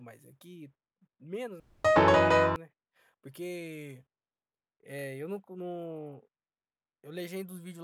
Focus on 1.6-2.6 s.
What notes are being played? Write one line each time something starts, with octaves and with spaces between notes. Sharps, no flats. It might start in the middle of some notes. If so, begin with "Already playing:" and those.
D#5
F#2 E3 A4 C#5
C#5
B4 D#5
B4 D#5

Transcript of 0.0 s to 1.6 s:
mas é que menos,